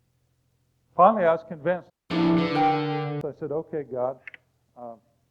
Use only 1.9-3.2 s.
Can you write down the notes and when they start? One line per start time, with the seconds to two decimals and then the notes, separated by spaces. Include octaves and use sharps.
2.11 F3 D4 E4 G#4
2.38 D3 B4
2.55 D4 A#4 G5
2.91 A4